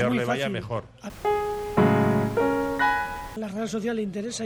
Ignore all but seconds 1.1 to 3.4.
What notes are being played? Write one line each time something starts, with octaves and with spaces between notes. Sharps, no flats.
G#4
A2 C#3 F#3 G#3
C#4 A#4
G#5 B5 F#6 A#6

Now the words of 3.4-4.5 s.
la Real Social le interesa